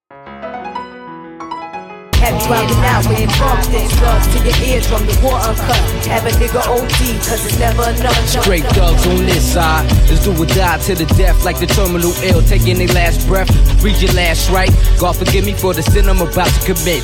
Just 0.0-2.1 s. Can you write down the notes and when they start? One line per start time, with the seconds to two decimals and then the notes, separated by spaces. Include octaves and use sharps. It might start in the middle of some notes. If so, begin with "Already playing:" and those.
0.11 C#3
0.26 C#2
0.42 B3 E5
0.54 F#5
0.60 F#3 G#5
0.75 B3 B5
0.92 B3
1.07 E3
1.24 E3
1.40 E4 C#6
1.51 B5
1.57 E4 G#5
1.73 F#3 G#5
1.90 G#4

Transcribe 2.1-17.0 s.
Have you riding out with bump this. Drugs to your ears from the water uncut. Have a nigga OD, cause it's never enough. Straight thugs on this side. Let's do or die to the death, like the terminal ill. Taking their last breath, read your last right. God forgive me for the sin I'm about to commit.